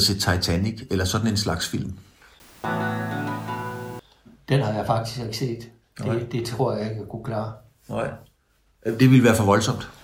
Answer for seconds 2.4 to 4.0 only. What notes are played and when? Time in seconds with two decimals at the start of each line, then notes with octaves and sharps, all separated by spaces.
2.64 A2 E3 F#3 B3
2.80 F#3
3.11 D3
3.27 B2
3.48 B2